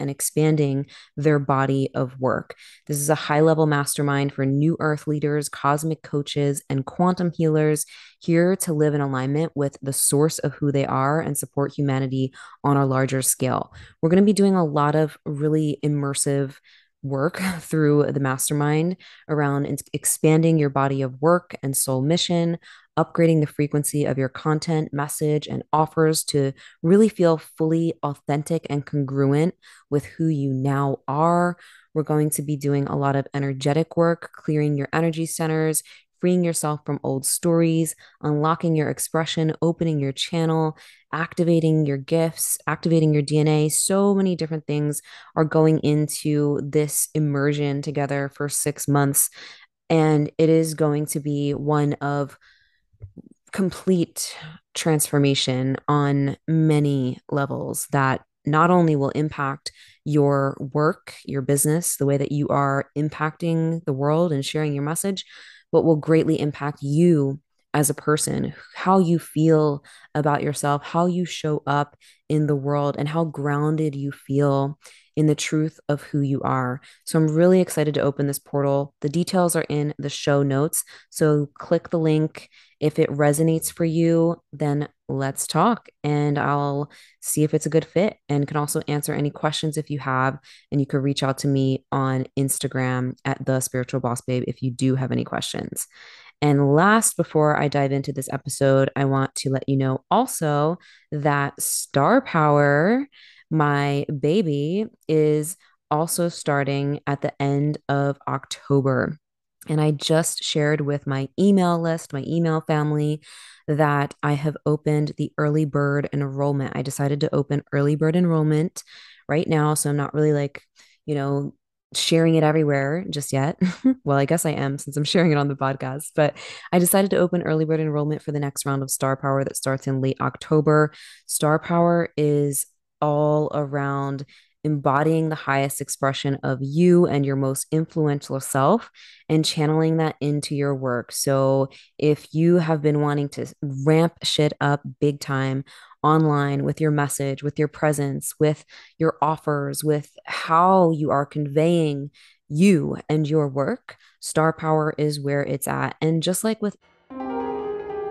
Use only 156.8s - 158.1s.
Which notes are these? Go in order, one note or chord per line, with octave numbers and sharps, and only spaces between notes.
C4
G4
A#4
G#4
G4
G#4
G#4
G#4
G4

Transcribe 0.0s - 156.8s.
and expanding their body of work. This is a high level mastermind for new earth leaders, cosmic coaches, and quantum healers here to live in alignment with the source of who they are and support humanity on a larger scale. We're going to be doing a lot of really immersive work through the mastermind around expanding your body of work and soul mission, upgrading the frequency of your content, message, and offers to really feel fully authentic and congruent with who you now are. We're going to be doing a lot of energetic work, clearing your energy centers, freeing yourself from old stories, unlocking your expression, opening your channel, activating your gifts, activating your DNA. So many different things are going into this immersion together for six months. And it is going to be one of complete transformation on many levels that not only will impact your work, your business, the way that you are impacting the world and sharing your message, but will greatly impact you as a person, how you feel about yourself, how you show up in the world, and how grounded you feel in the truth of who you are. So I'm really excited to open this portal. The details are in the show notes. So click the link. If it resonates for you, then let's talk and I'll see if it's a good fit and can also answer any questions if you have. And you can reach out to me on Instagram at the spiritual boss babe if you do have any questions. And last, before I dive into this episode, I want to let you know also that Star Power my baby is also starting at the end of October. And I just shared with my email list, my email family, that I have opened the early bird enrollment. I decided to open early bird enrollment right now. So I'm not really like, you know, sharing it everywhere just yet. well, I guess I am since I'm sharing it on the podcast, but I decided to open early bird enrollment for the next round of Star Power that starts in late October. Star Power is all around embodying the highest expression of you and your most influential self and channeling that into your work. So, if you have been wanting to ramp shit up big time online with your message, with your presence, with your offers, with how you are conveying you and your work, star power is where it's at. And just like with